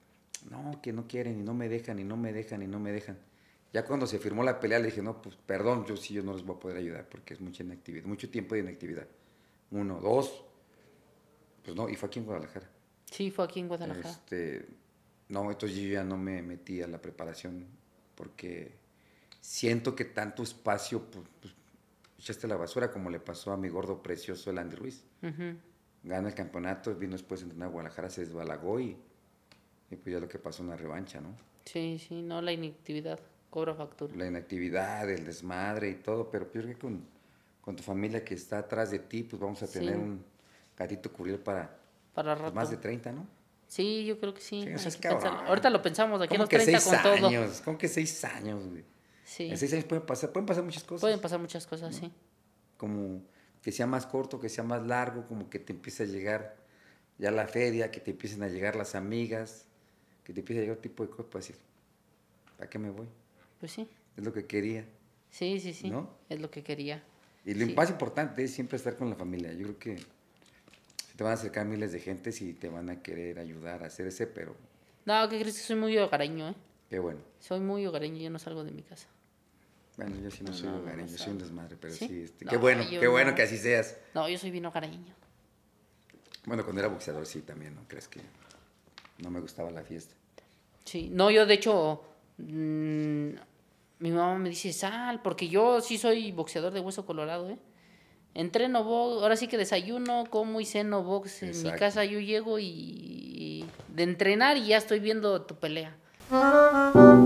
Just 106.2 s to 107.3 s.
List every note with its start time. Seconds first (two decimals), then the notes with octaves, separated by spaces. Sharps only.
106.31 C4
106.41 C#4
106.51 D4
106.73 C#4
106.95 C2 B2 G3 D4